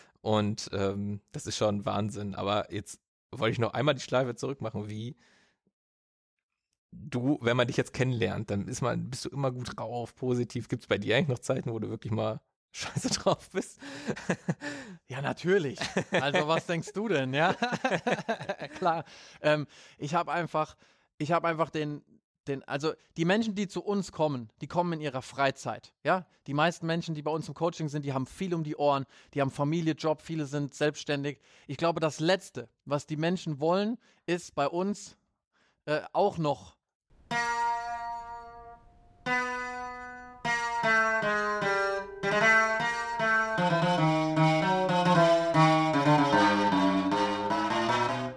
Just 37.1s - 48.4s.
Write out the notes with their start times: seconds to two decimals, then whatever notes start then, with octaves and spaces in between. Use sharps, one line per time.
37.31 A#3
39.26 B3
40.45 A#3
40.83 A3
41.22 G#3
41.62 G3
42.23 G3
42.31 G#3
42.41 A3
42.80 A#3
43.19 A3
43.58 F3
43.70 E3
43.82 F3
43.98 D#3
44.36 D#3
44.62 F#3
44.89 F3
45.05 F3
45.15 E3
45.54 D#3
45.93 C#3
46.05 D3
46.18 C#3
46.32 G2
46.72 F#2
47.11 G2
47.50 G#2
47.70 A2
47.89 A#2
48.09 B2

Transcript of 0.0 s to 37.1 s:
Und ähm, das ist schon Wahnsinn. Aber jetzt wollte ich noch einmal die Schleife zurückmachen, wie du, wenn man dich jetzt kennenlernt, dann ist man, bist du immer gut drauf, positiv. Gibt es bei dir eigentlich noch Zeiten, wo du wirklich mal scheiße drauf bist? ja, natürlich. Also was denkst du denn, ja? Klar. Ähm, ich habe einfach, ich habe einfach den, den, also die Menschen, die zu uns kommen, die kommen in ihrer Freizeit. Ja, die meisten Menschen, die bei uns im Coaching sind, die haben viel um die Ohren, die haben Familie, Job, viele sind selbstständig. Ich glaube, das Letzte, was die Menschen wollen, ist bei uns äh, auch noch